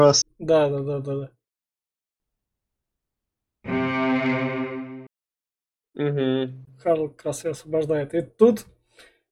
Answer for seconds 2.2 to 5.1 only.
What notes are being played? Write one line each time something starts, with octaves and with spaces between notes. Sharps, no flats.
C3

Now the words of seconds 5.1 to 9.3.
Угу. Харлок как раз освобождает. И тут